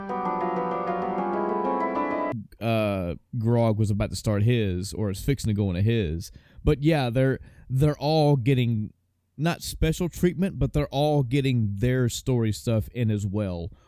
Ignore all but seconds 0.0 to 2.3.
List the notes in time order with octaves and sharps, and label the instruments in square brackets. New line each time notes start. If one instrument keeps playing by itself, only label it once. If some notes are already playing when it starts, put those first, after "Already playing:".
Already playing: [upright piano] G3 [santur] G4 D5
[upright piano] F#3 [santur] B3
[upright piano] F3 [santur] D4
[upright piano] F#3 [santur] F4
[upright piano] F3 [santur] B3
[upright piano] F3 [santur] D4
[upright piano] F#3 [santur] F4
[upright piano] G3 [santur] B3
[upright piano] G3 [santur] C#4
[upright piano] G#3 [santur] E4
[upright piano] A3 [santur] E4
[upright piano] C4 [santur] C#4
[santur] E4
[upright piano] D4 [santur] E4
[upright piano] D#4 [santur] E4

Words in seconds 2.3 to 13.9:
uh Grog was about to start his or is fixing to go into his. But yeah, they're they're all getting not special treatment, but they're all getting their story stuff in as well